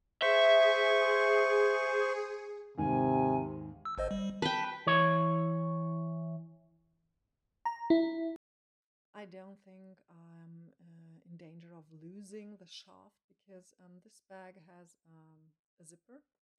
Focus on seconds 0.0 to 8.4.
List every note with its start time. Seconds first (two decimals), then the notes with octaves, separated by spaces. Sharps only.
0.22 G#4 C5 E5 C#6
2.78 D#2 G#2 C3 D#3 G#5
3.85 E6
3.98 G#1 C5 D#5
4.11 G3
4.42 B4 G5 A5 B6
4.87 E3 C#5
7.65 A#5
7.90 E4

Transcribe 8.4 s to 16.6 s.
I don't think I'm uh, in danger of losing the shaft because um, this bag has um, a zipper.